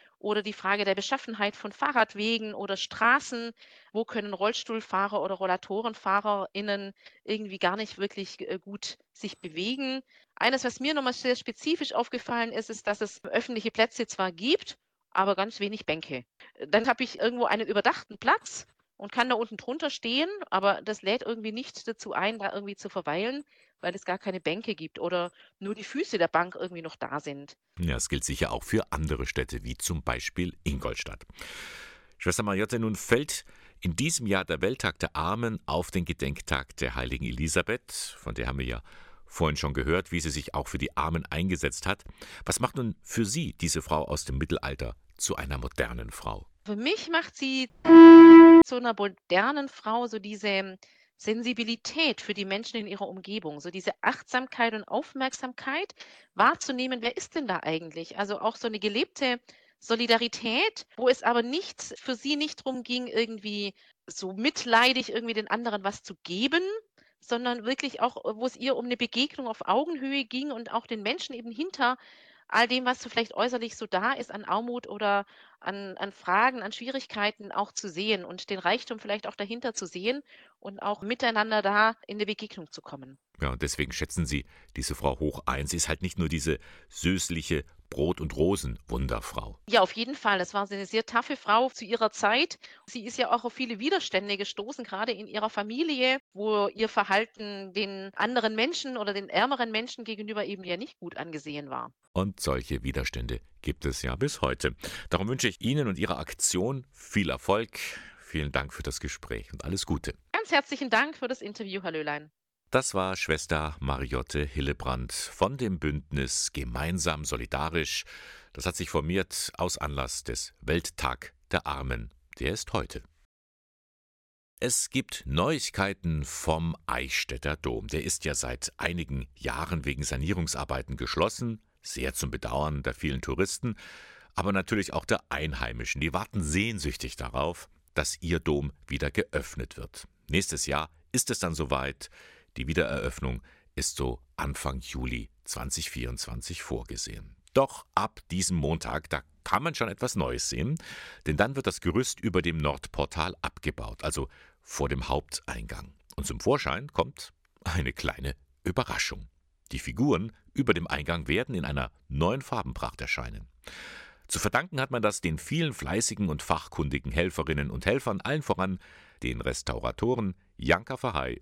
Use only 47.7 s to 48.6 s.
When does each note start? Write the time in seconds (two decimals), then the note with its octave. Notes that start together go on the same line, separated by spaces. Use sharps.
47.89 E4